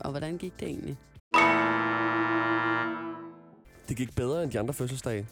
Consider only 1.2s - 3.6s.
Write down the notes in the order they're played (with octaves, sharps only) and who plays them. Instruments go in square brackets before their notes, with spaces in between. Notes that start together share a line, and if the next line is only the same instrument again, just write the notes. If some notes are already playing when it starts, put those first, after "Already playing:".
[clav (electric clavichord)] E2 A3 [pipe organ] A#2 [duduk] E4 [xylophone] B5 D#6 C#7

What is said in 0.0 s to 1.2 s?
Og hvordan gik det egentlig?